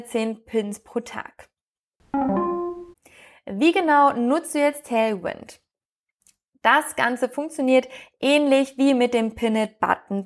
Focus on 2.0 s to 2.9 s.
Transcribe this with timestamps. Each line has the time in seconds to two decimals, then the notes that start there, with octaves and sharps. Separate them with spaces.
2.14 C#4
2.21 C4
2.29 G3
2.37 F4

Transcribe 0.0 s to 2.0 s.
10 Pins pro Tag.